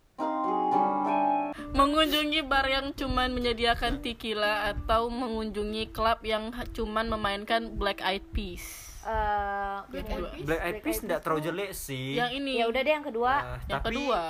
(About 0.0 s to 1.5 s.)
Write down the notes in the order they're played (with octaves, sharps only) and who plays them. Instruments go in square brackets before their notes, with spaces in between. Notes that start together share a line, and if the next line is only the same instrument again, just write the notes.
[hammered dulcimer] C4 D#4 F5 C6
F#3 G#4
D3 G3 C#4 B5
A4 E5 G5 G#5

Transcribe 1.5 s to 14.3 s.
mengunjungi bar yang cuman menyediakan tequila atau mengunjungi klub yang cuman memainkan Black Eyed Peas. Eh, Black Eyed Peas? Black Eyed Peas tidak terlalu jelek sih Yang ini. ya udah deh yang kedua. Ah, yang tapi kedua.